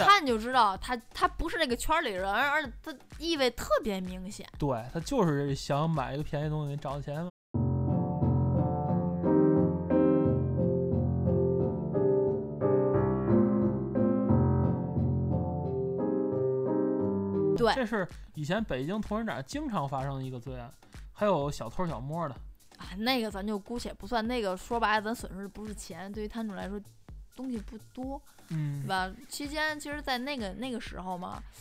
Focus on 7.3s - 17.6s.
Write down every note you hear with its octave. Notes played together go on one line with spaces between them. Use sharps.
F1
F2 D3
F1
F2 D3
F2
D#3 G3 C4 D#4
F2
D#3 G3 C4 D#4
F1
F2 C3 F3
F1
F2 C3 F3
D2
C3 G3 D4 G#4
D2
C3 G3 D4 G#4
C2
A#2 G#3 C4
C2
A#2 G#3 C4
F1
F2 D3
F1
F2 D3
C3
G3 C4 D#4 G#4
C3
G3 C4 D#4 G#4
G2
D#3 G3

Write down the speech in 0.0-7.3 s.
一看就知道他他不是那个圈儿里人，而且他意味特别明显。对他就是想买一个便宜东西找钱嘛。